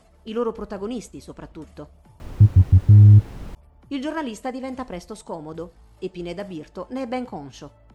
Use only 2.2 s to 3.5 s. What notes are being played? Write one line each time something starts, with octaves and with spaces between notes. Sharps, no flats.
G#2
F#2
F#2
G#2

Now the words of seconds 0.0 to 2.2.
I loro protagonisti soprattutto.